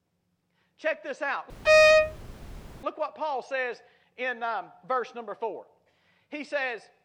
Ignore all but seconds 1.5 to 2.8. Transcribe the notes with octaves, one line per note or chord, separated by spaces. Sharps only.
D#5